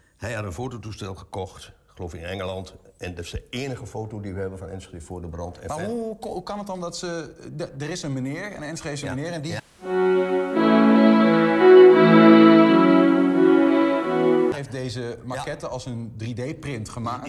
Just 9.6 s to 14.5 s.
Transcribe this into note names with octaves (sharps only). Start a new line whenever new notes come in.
F#3 C#4 F#4
E3 A3 C#4 E4
E4
E3 C#4
F#4
E3 A3 C#4 E4
F#3 C#4
E3 C#4 F#4
E4
E3 B3 F#4